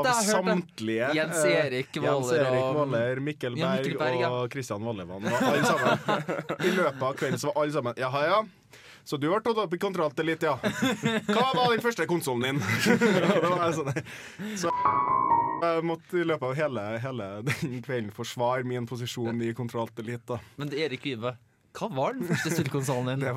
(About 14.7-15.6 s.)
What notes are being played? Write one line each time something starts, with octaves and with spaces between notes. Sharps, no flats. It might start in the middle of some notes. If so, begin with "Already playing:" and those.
Already playing: B5
C#6
C6
A#5